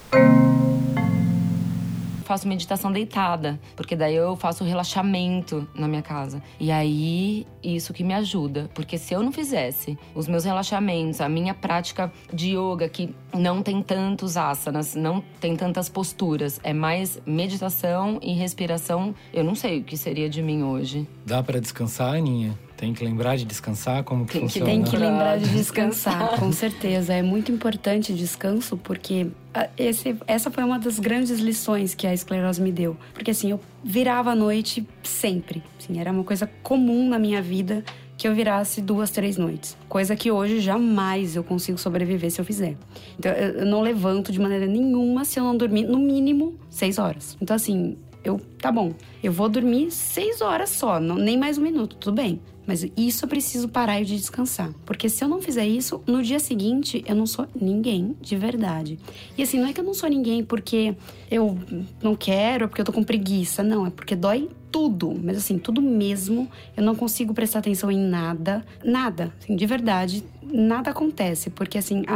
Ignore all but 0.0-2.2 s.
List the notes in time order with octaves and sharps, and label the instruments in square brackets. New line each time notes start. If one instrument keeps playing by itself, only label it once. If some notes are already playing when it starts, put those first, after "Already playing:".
[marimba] C3 D#3 G3 A#3 C4 C5
A2 F3 A3